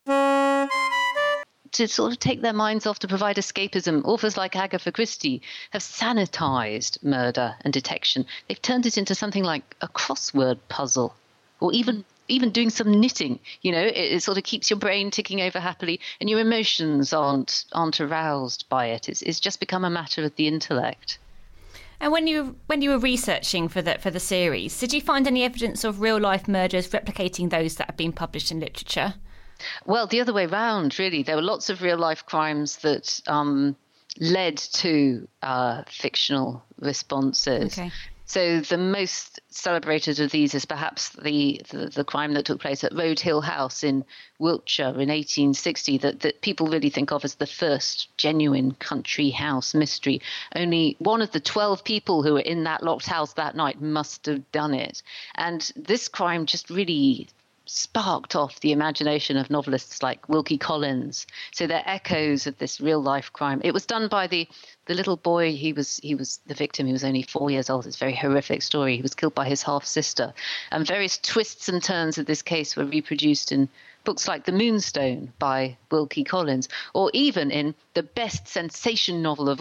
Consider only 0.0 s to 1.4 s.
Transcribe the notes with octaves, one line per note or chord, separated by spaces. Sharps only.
C#4
C6
B5
D5